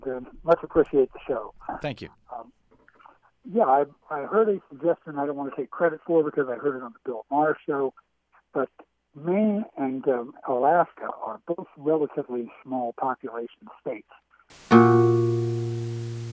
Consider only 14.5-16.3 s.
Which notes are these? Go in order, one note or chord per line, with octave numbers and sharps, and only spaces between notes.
A#2 F#4